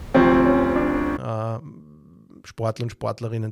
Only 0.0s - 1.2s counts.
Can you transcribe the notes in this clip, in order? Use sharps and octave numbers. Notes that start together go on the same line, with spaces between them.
D2 C3 F3 C4
C#4
D4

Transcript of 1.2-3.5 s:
äh, Sportler und Sportlerinnen